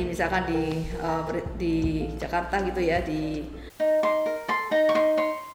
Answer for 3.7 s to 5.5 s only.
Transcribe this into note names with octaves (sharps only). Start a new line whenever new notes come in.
D#4
D#4 C6
A#4
A4 C6
D#4 A#5
C#6
D#4 C6
C#5 C6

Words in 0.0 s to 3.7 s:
misalkan di ber- di Jakarta gitu ya di